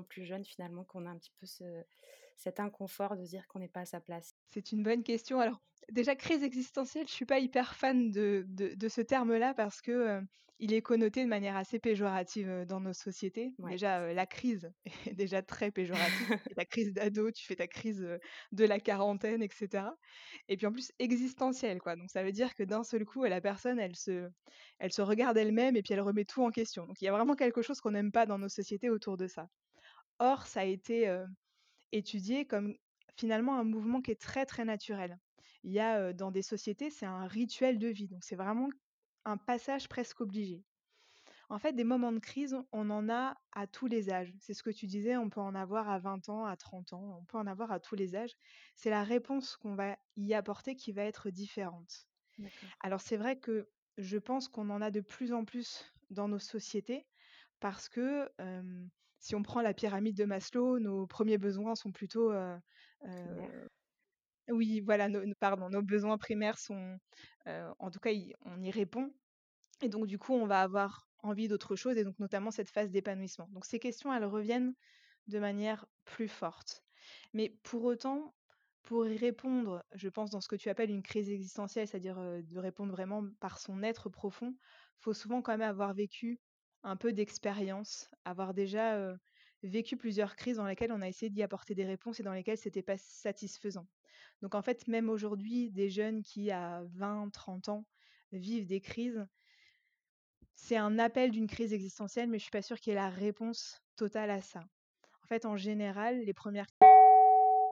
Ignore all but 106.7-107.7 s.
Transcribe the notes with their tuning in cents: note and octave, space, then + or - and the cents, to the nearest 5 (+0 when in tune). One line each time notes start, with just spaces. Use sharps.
A4 -45 F#5 +30